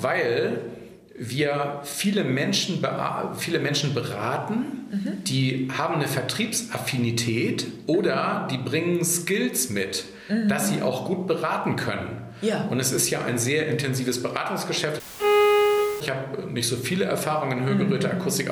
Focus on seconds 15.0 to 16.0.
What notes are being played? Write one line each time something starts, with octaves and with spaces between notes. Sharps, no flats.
G#4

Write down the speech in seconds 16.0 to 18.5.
Ich habe nicht so viele Erfahrungen in Hörgeräteakustik, mhm.